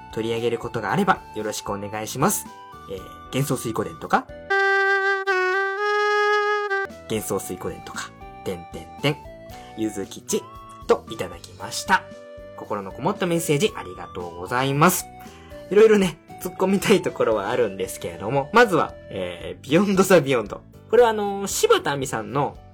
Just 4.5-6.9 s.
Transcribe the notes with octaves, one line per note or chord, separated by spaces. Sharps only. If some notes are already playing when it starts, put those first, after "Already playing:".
Already playing: G4
G4
F#4
G4
G#4
G4